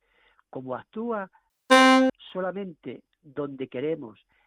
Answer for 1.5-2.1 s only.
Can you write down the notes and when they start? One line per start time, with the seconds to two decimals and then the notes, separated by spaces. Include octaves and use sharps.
1.71 C4